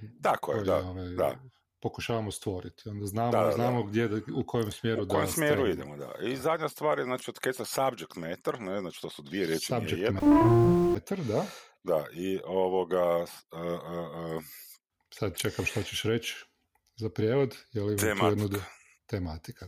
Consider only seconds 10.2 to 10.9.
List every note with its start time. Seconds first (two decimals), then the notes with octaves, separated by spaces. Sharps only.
10.22 D4
10.31 E4
10.41 A#2 F4
10.64 F3